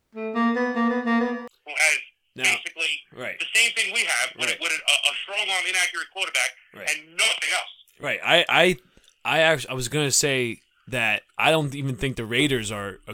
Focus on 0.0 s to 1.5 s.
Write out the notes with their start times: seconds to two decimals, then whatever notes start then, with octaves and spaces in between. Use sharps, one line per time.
0.15 A3
0.35 A#3
0.56 B3
0.76 A#3
0.90 B3
1.06 A#3
1.20 B3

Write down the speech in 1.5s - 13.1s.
who has Now- basically Right. the same thing we have, but Right. with a, a strong arm, inaccurate quarterback, Right. and nothing else. Right. I I I actually I was gonna say that I don't even think the Raiders are a